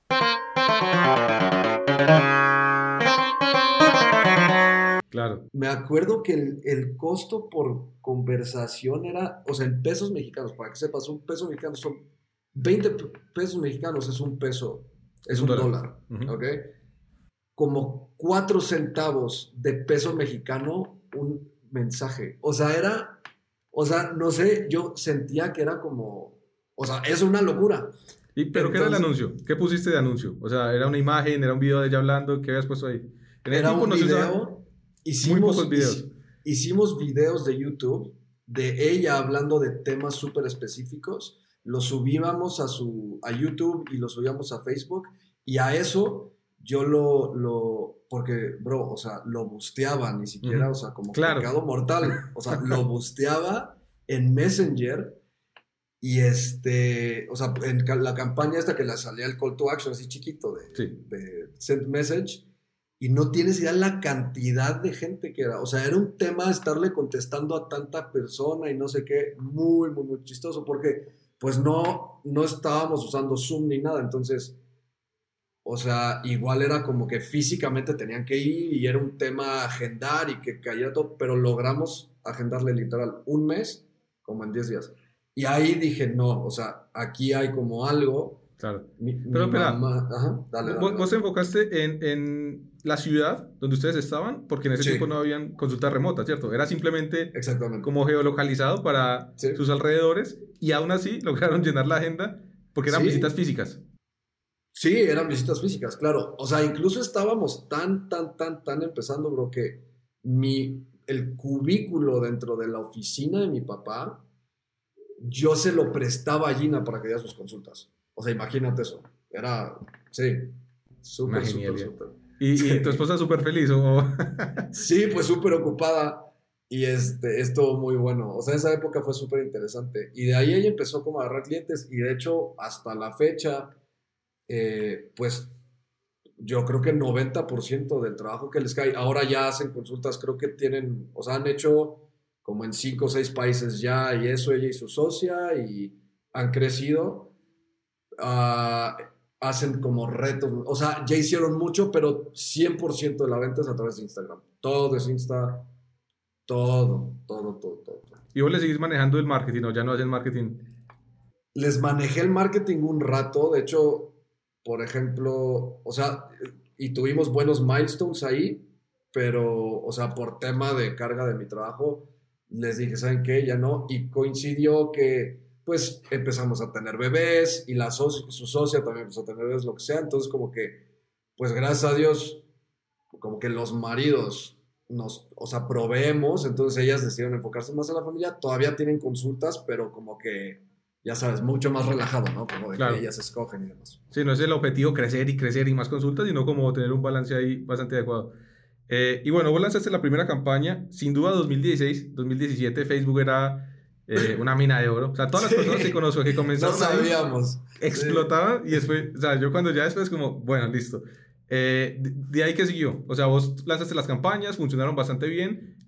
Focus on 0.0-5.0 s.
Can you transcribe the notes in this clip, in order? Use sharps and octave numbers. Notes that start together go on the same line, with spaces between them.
C4
A#3
C4
A3
F#3
F3
C3
A#2
A2
F#2
F#2
A2
C#3
C#3
D#3
C#3
A#3
C4
C4
C#4
C4
D#4
C#4
C4
A#3
A3
F#3
F3
F#3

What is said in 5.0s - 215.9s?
Claro. Me acuerdo que el, el costo por conversación era, o sea, en pesos mexicanos, para que sepas, un peso mexicano son 20 p- pesos mexicanos, es un peso, es un, Un dólar. ¿ok? Como 4 centavos de peso mexicano un mensaje. O sea, era, o sea, no sé, yo sentía que era como, o sea, es una locura. ¿Y, ¿Pero qué era el anuncio? ¿Qué pusiste de anuncio? O sea, ¿era una imagen? ¿Era un video de ella hablando? ¿Qué habías puesto ahí? En Era un no video, hicimos, pocos videos. hici- hicimos videos de YouTube de ella hablando de temas súper específicos, los subíamos a, su, a YouTube y los subíamos a Facebook y a eso yo lo, lo, porque, bro, o sea, lo busteaba, ni siquiera, Ujú. o sea, como Claro. pecado mortal, o sea, lo busteaba en Messenger y este, o sea, en la campaña esta que le salía el call to action así chiquito de, Sí. de send message y no tienes idea la cantidad de gente que era, o sea, era un tema estarle contestando a tanta persona y no sé qué, muy, muy, muy chistoso porque pues no, no estábamos usando Zoom ni nada, entonces... O sea, igual era como que físicamente tenían que ir y era un tema agendar y que cayera todo, pero logramos agendarle literal un mes, como en 10 días. Y ahí dije, no, o sea, aquí hay como algo. Claro. Mi, Pero mi espera. mamá- ajá, dale, dale, Vos, dale. vos te enfocaste en, en la ciudad donde ustedes estaban, porque en ese Sí. tiempo no habían consultas remotas, ¿cierto? Era simplemente Exactamente. como geolocalizado para Sí. sus alrededores y aún así lograron llenar la agenda porque eran Sí. visitas físicas. Sí, eran visitas físicas, claro. O sea, incluso estábamos tan, tan, tan, tan empezando, bro, que mi, el cubículo dentro de la oficina de mi papá, yo se lo prestaba a Gina para que diera sus consultas. O sea, imagínate eso. Era, sí, súper, súper, súper. Y, y tu esposa súper feliz. O... Sí, pues súper ocupada. Y este, estuvo muy bueno. O sea, esa época fue súper interesante. Y de ahí ella empezó como a agarrar clientes. Y de hecho, hasta la fecha, eh, pues yo creo que el 90% del trabajo que les cae, ahora ya hacen consultas, creo que tienen, o sea, han hecho como en 5 o 6 países ya, y eso ella y su socia, y han crecido. Ah, hacen como retos, o sea, ya hicieron mucho, pero 100% de la venta es a través de Instagram. Todo es Insta, todo, todo, todo, todo. todo. y vos le seguís manejando el marketing o ya no hacen marketing. Les manejé el marketing un rato, de hecho, por ejemplo, o sea, y tuvimos buenos milestones ahí, pero, o sea, por tema de carga de mi trabajo, les dije, ¿saben qué? Ya no, y coincidió que, pues, empezamos a tener bebés y la su socia también empezó a tener bebés, lo que sea, entonces como que, pues, gracias a Dios, como que los maridos nos, o sea, proveemos, entonces ellas decidieron enfocarse más en la familia, todavía tienen consultas, pero como que, ya sabes, mucho más relajado, ¿no? Como de Claro. que ellas escogen y demás. Sí, no es el objetivo crecer y crecer y más consultas, sino como tener un balance ahí bastante adecuado. Eh, y bueno, vos lanzaste la primera campaña, sin duda 2016, 2017 Facebook era eh, una mina de oro. O sea, todas las Sí. personas que conozco que No comenzaron ahí sabíamos. explotaban y después, o sea, yo cuando ya después como, bueno, listo. Eh, de, de ahí que siguió. O sea, vos lanzaste las campañas, funcionaron bastante bien.